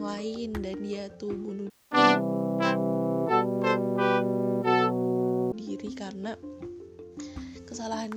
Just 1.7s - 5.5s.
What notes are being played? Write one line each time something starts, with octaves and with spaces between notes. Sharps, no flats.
C3 E3 G3 B3 D4
C4 E4
B2 G3 F#4 A4
A4 C5
G4 B4
B2 F#3 F#4 A4